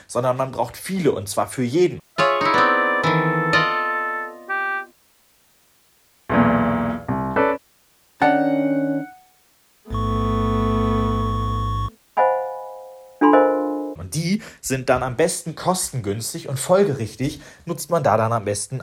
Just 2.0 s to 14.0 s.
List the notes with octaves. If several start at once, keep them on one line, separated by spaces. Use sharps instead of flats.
F4 G#4 C#5 E5
D#4 E4 C#6
B3 C4 D5
D#3 E3 A4
F4 D5 D#5
G4
B1 E2 A#2
C2
C#4 A4 B4 D5
D#3 C#4 D4 F#5 A5
A1 G#2 A3 B3 C#6
C5 D#5 F5 F#5 G#5 B5
D4 F4 A4 G#5 B5 C6
A#4 C5 D#5 F5 G#5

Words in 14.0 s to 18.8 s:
Und die sind dann am besten kostengünstig und folgerichtig nutzt man da dann am besten